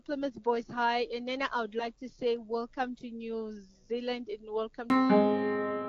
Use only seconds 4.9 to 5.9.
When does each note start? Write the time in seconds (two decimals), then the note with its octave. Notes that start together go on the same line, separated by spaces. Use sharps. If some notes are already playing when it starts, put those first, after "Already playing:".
Already playing: C4
5.10 G#3